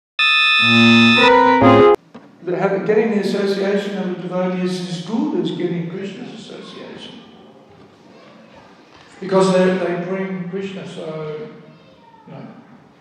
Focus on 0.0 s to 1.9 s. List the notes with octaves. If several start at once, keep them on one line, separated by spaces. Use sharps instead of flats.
D#6 E6 A6
A#2
C4 A#4 B4
A2 C4 C#4 F4 G#4